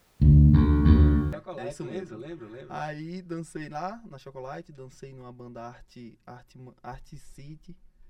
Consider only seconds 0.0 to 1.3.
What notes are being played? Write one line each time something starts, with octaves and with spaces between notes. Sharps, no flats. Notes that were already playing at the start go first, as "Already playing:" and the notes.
D2
D2
D2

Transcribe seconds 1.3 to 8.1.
Chocolate, é isso mesmo. lembro, lembro. Aí dancei lá na Chocolate, dancei numa banda Arte, Arte, Arte City.